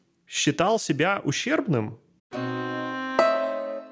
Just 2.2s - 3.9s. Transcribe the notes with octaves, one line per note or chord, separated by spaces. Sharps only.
B2 C4 D#4 F#4
A3 D#4 C#5 E5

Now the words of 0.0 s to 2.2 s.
считал себя ущербным